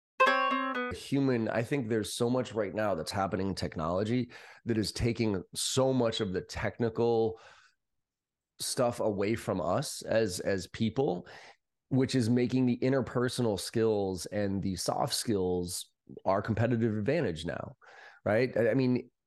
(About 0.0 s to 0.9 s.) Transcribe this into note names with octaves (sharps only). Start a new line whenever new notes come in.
C5
C4 C#5
C4
B3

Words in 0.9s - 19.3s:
human i think there's so much right now that's happening in technology that is taking so much of the technical stuff away from us as as people which is making the interpersonal skills and the soft skills our competitive advantage now right? I mean